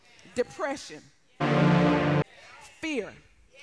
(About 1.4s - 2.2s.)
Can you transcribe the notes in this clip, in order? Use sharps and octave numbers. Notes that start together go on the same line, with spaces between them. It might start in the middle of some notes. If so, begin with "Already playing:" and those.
Already playing: D#2 D3 F3
D#6
G2 D3 F6